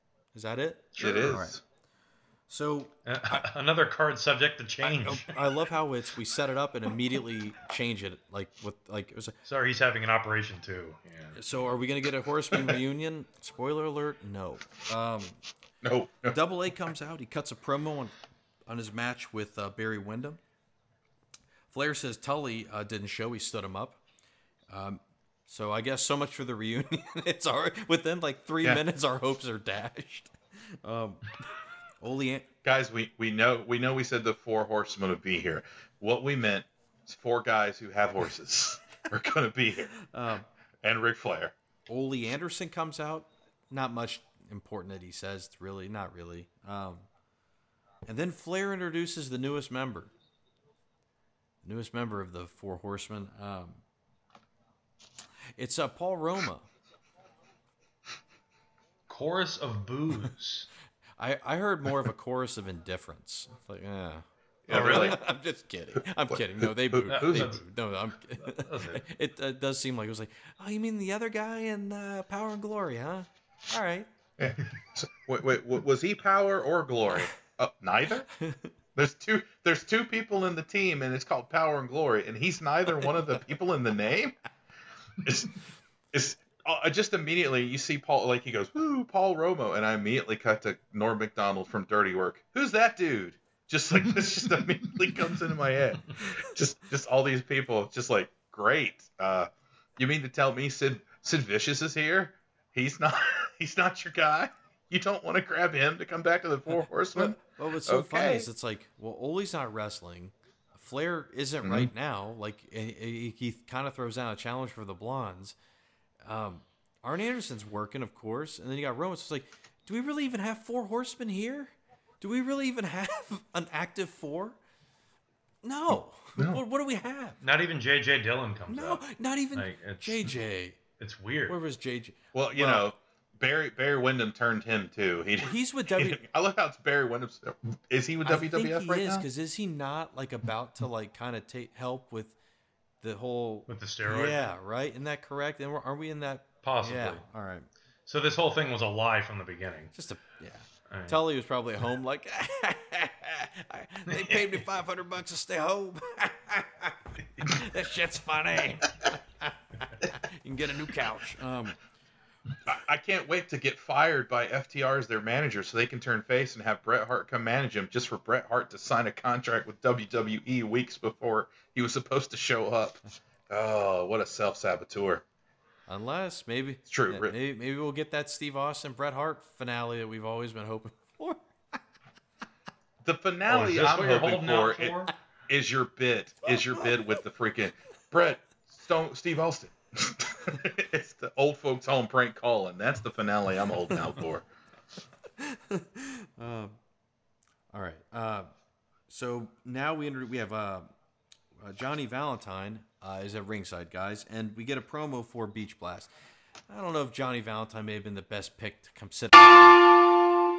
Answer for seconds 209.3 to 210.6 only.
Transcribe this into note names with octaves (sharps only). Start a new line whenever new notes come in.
F4 A5 D6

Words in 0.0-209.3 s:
Is that it? It is. All right. So Uh, another card subject to change. I love how it's we set it up and immediately change it like with like it was. Sorry, he's having an operation too. Yeah. So are we gonna get a Horseman reunion? Spoiler alert: No. Um, No, no. Double A comes out. He cuts a promo on, on his match with uh, Barry Windham. Flair says Tully uh, didn't show. He stood him up. Um, so I guess so much for the reunion. it's all right. Within like three Yeah. minutes, our hopes are dashed. Um, Ole, Guys, we, we know we know we said the four horsemen would be here. What we meant is four guys who have horses are going to be here, um, and Ric Flair. Ole Anderson comes out. Not much important that he says. It's really not really. Um, and then Flair introduces the newest member. the Newest member of the Four Horsemen. Um, it's uh, Paul Roma. Chorus of booze. I, I heard more of a chorus of indifference. Like, eh. Yeah, really. I'm just kidding. I'm kidding. No, they booed. who's They booed. No, I'm it. It uh, does seem like it was like, oh, you mean the other guy in uh, Power and Glory, huh? All right. Wait, wait, was he power or glory? Uh, neither. There's two. There's two people in the team, and it's called Power and Glory, and he's neither one of the people in the name. It's, it's uh, just immediately you see Paul like he goes, "Woo, Paul Romo," and I immediately cut to Norm Macdonald from Dirty Work. Who's that dude? Just like this, just immediately comes into my head. Just, just all these people, just like great. Uh, you mean to tell me Sid Sid Vicious is here? He's not. He's not your guy. You don't want to grab him to come back to the Four Horsemen? Well, what's so funny is it's like, well, Ole's not wrestling. Flair isn't Mm-hmm. right now. Like he, he, he kind of throws down a challenge for the Blondes. Um, Arn Anderson's working, of course, and then you got Roman. So it's like, do we really even have four horsemen here? Do we really even have an active four? No. What, what do we have? Not even J.J. Dillon comes No, up. not even Like, it's- JJ. It's weird. Where was JJ? Well, you Well- know, Barry Barry Windham turned him too. He, He's with W. I love how it's Barry Windham. Is he with I WWF think he right is now? because is he not like about to like kind of take help with the whole With the steroid? Yeah, right. Isn't that correct? And we're- are we in that? Possibly. Yeah. All right. So this whole thing was a lie from the beginning. Just a yeah. All right. Tully was probably at home like they paid me five hundred bucks to stay home. that shit's funny. you can get a new couch. Um, I, I can't wait to get fired by FTR as their manager so they can turn face and have Bret Hart come manage him just for Bret Hart to sign a contract with WWE weeks before he was supposed to show up. Oh, what a self saboteur! unless maybe It's true. yeah, maybe, maybe we'll get that Steve Austin Bret Hart finale that we've always been hoping for. The Oh, finale this I'm hoping for, for? is your bit. Is your bit with the freaking Bret Stone Steve Austin? it's the old folks home prank calling. That's the finale I'm holding out for. All right. Uh, so now we inter- we have uh, uh, Johnny Valentine uh, is at ringside, guys, and we get a promo for Beach Blast. I don't know if Johnny Valentine may have been the best pick to come sit